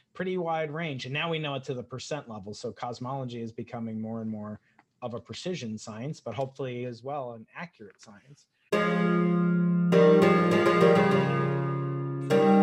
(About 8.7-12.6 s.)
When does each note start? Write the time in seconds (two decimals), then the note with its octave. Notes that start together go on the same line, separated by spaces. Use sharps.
8.72 F3 G#3
9.92 D#3 G3
10.22 F3 G#3
10.51 F3 G#3
10.66 F3 G#3
10.81 D#3 G3
10.95 C#3 F3
11.11 C#3 F3
12.30 D#3 G3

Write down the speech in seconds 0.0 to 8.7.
pretty wide range, and now we know it to the percent level. So cosmology is becoming more and more of a precision science, but hopefully as well an accurate science.